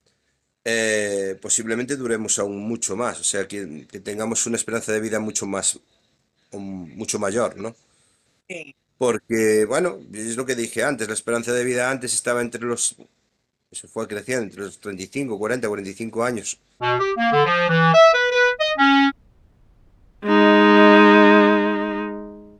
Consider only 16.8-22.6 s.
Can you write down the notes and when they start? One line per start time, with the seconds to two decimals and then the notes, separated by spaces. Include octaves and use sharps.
16.81 B2
16.99 G4
17.17 A#3
17.33 D3
17.46 F3
17.69 E3
17.94 E5
18.13 B4
18.32 B4
18.60 D#5
18.77 C#4
20.25 G#3 D#4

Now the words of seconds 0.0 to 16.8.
eh, posiblemente duremos aún mucho más, o sea, que, que tengamos una esperanza de vida mucho más, mucho mayor, ¿no? sí, Porque, bueno, es lo que dije antes, la esperanza de vida antes estaba entre los, se fue creciendo, entre los 35, 40, 45 años,